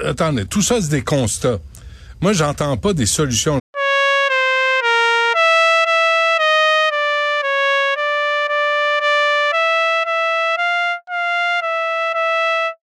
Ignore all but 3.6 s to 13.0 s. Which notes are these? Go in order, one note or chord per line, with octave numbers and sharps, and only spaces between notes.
C#5
C5
A#4
E5
E5
D#5
D5
C#5
D5
D5
D5
E5
E5
F5
F5
E5
E5